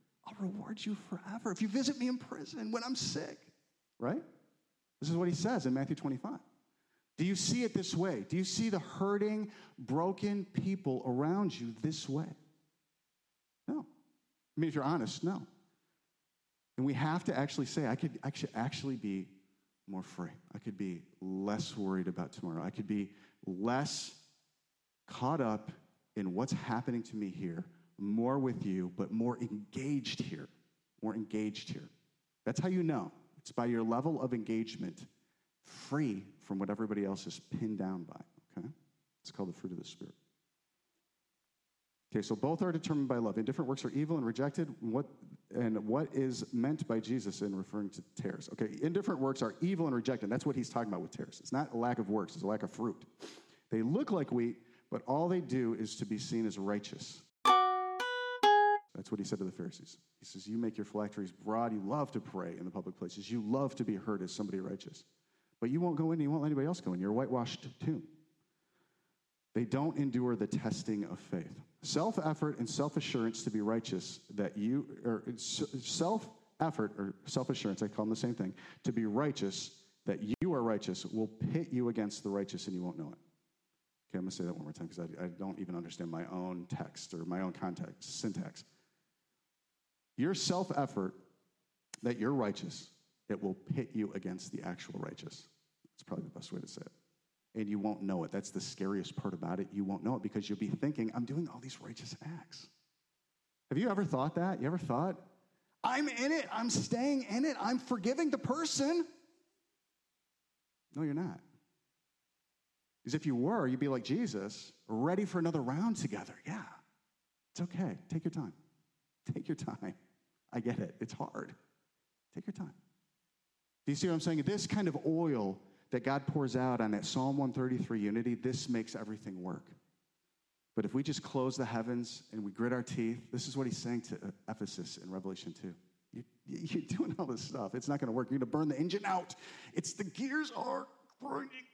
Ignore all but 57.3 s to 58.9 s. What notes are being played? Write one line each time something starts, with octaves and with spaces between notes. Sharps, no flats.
F#4 A4 D6
B4
G#4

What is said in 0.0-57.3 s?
I'll reward you forever. If you visit me in prison when I'm sick, right? This is what he says in Matthew 25. Do you see it this way? Do you see the hurting, broken people around you this way? No. I mean, if you're honest, no. And we have to actually say, I could, actually be more free. I could be less worried about tomorrow. I could be less caught up in what's happening to me here, more with you, but more engaged here. More engaged here. That's how you know. It's by your level of engagement, free from what everybody else is pinned down by. Okay? It's called the fruit of the Spirit. Okay, so both are determined by love. Indifferent works are evil and rejected. What, and what is meant by Jesus in referring to tares? Okay, indifferent works are evil and rejected. That's what he's talking about with tares. It's not a lack of works, it's a lack of fruit. They look like wheat, but all they do is to be seen as righteous.